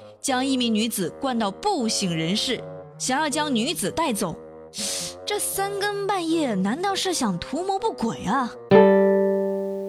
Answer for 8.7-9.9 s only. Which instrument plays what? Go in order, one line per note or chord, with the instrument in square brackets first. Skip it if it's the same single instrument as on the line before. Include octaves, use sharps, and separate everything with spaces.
[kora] G3 A4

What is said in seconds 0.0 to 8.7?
将一名女子灌到不省人事，想要将女子带走。这三更半夜，难道是想图谋不轨啊？